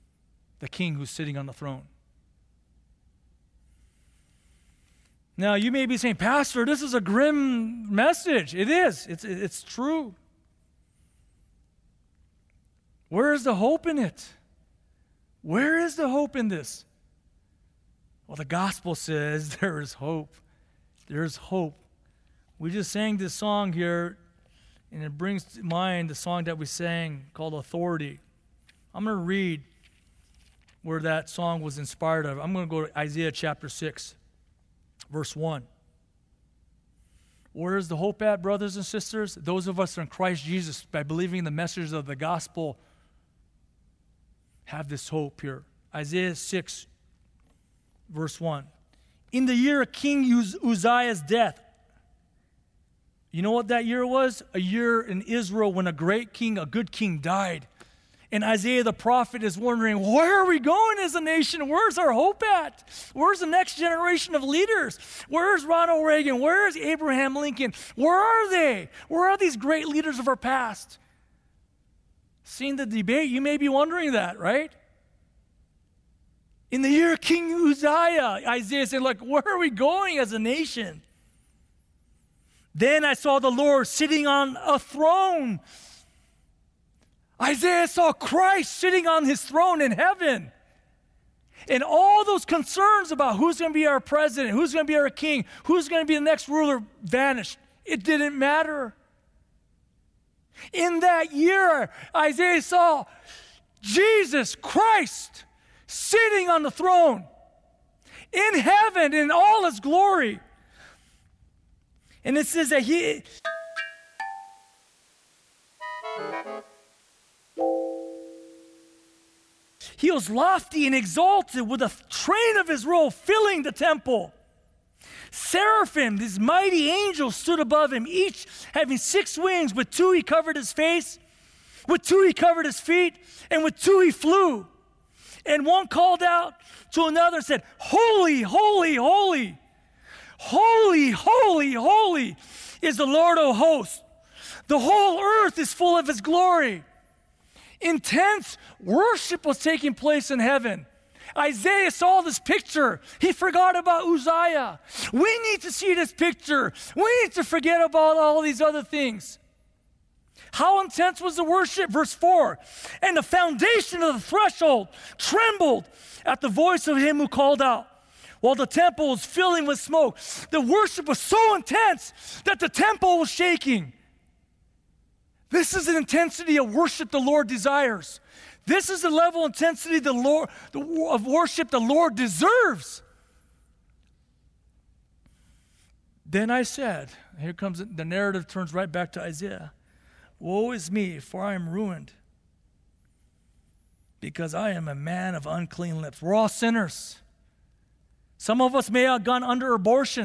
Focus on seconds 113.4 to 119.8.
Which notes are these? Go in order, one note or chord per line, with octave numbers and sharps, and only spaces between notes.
E5 D#6 G6 G#6
E6 G6 G#6 A#6 D7 F7
G5 A5 A6
D#5 B5
A4 E5 F5 B5 C#6 E6
D#3 G3 G#4 A4 F#6
E4 B4 C#5 D#5 F#5 G5
A3 C4 G#4 C#5
E4 A#4 C5 E5 F#5 G5